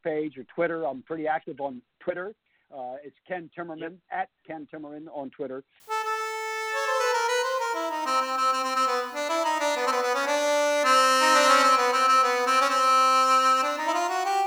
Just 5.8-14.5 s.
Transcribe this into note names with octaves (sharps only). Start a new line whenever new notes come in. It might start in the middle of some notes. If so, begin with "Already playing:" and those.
A4
A4
C#5
C5
B4
A#4
B4
C5
A#4
E4
D#4
C4
C4
C4
C4
C4
C4
B3
D4
E4
D#4
D4
B3
C4
B3
B3
C#4
D4
C4
D#4
D4
C#4
C4
B3
C4
C4
B3
C4
C#4
C4
D4
D#4
E4
F4
F#4
G4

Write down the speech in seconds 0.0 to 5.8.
page or Twitter. I'm pretty active on Twitter. Uh, it's Ken Timmerman at Ken Timmerman on Twitter.